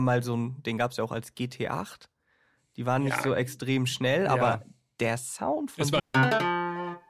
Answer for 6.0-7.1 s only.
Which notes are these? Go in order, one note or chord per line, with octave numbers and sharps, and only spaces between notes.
C3
B3
A3
F3